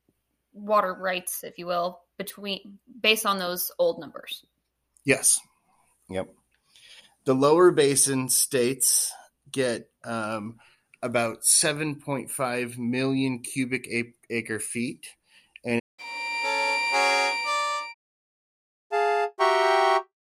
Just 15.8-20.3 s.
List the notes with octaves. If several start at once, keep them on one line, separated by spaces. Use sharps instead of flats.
A#5 D7
C#4 A4
C#4 F#4 G#4
D5
G#4 F5 A5
F#4 G4 E5 G5 A#5 C#6